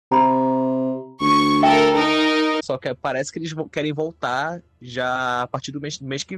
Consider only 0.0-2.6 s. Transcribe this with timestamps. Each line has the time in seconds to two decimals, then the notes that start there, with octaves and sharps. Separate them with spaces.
0.12 C3 A#5 B5
1.21 D2 C#6
1.63 A4 A#4 E5 G5
1.94 D#4 A#4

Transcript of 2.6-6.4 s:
Só que parece que eles querem voltar já a partir do mês, do mês que